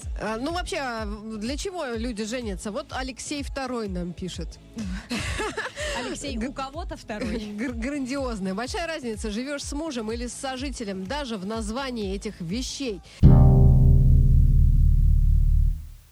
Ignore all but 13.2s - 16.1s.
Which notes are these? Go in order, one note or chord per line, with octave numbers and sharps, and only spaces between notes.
D1 D#2 C3 G3